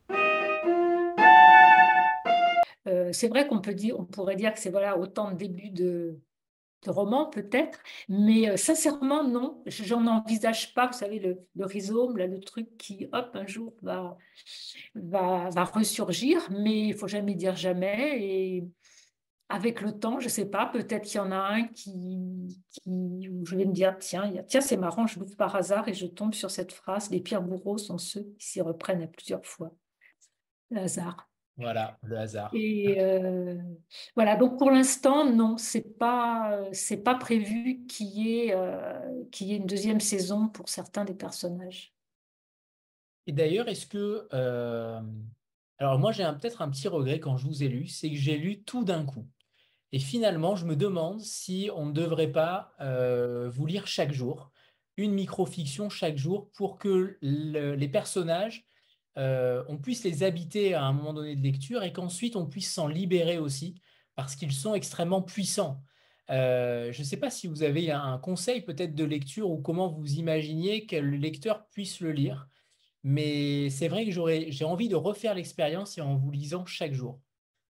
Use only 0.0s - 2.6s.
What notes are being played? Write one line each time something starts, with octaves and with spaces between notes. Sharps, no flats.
G4 D#5
F4
F#5 A5
F5